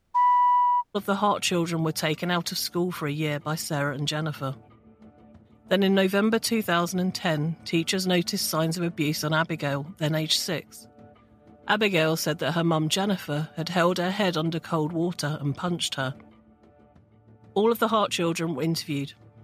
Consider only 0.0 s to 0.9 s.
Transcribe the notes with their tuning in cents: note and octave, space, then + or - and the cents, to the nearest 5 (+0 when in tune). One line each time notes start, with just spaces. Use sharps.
B5 -10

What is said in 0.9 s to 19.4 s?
of the Hart children were taken out of school for a year by Sarah and Jennifer. Then in November 2010, teachers noticed signs of abuse on Abigail, then aged six. Abigail said that her mum Jennifer had held her head under cold water and punched her. All of the Hart children were interviewed,